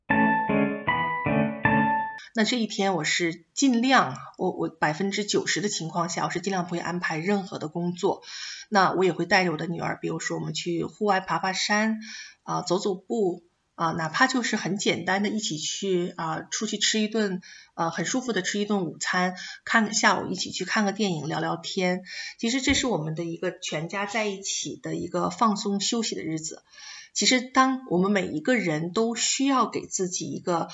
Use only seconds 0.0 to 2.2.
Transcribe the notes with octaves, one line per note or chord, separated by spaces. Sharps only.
E3 A3 C#4 A5
D3 G#3 C#4
E3 B3 B5
D3 A3 C#4
D3 A3 C#4 A5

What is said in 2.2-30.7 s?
那这一天我是尽量，我我百分之九十的情况下，我是尽量不会安排任何的工作。那我也会带着我的女儿，比如说我们去户外爬爬山，啊，走走步。啊，哪怕就是很简单的，一起去啊，出去吃一顿，啊，很舒服的吃一顿午餐，看下午一起去看个电影，聊聊天。其实这是我们的一个全家在一起的一个放松休息的日子。其实，当我们每一个人都需要给自己一个